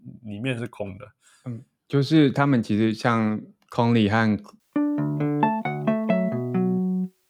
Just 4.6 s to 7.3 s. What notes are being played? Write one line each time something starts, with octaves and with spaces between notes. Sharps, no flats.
D4
D2
D3
A3 A5
D2 F#5
A3 E5
F#3 E5
B2
F#3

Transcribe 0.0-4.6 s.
里面是空的。嗯，就是他们其实像 Conley 和